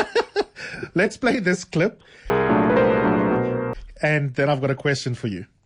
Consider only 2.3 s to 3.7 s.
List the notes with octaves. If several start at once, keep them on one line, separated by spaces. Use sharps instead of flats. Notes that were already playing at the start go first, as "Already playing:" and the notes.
Already playing: C2 G#4 A#4
A#2 F#3 A3 D4
B4
C2 A#4 C5
A#2 F#3 A3 D4
B2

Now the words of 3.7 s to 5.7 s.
and then I've got a question for you.